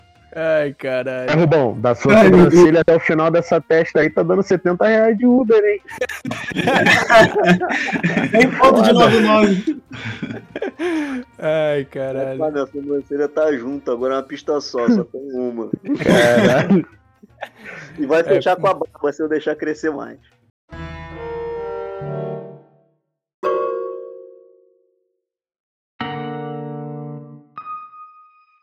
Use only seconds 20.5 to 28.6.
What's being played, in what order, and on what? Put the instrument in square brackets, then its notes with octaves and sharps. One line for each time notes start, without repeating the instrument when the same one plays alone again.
[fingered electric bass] F1 D#2 [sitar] E3 [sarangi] E4
[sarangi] F3 [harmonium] A#4
[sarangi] G3
[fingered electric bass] D3 D4 [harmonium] D#3 F#3 A3
[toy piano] F4 F#4 A#4 C5 D5 C#6
[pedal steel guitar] D3 A#3 F#5 A#5 E6
D#6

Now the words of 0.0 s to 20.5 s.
é Ai, É, caralho. Rubão, da sua Ai, sobrancelha até o final dessa testa aí tá dando 70 reais de Uber, hein? Nem ponto de 99. Ai, caralho. Mas a sobrancelha tá junto, agora é uma pista só, só tem uma. Caralho. E vai fechar com a barba se eu deixar crescer mais.